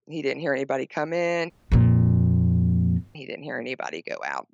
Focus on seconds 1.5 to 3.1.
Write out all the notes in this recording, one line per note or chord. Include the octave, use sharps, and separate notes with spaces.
F2 A#2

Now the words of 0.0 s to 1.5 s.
He didn't hear anybody come in.